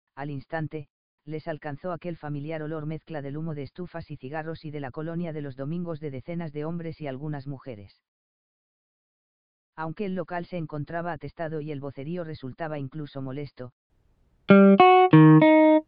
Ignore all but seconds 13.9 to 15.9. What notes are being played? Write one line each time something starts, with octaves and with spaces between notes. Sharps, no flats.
G3
F#4
D#3
D#4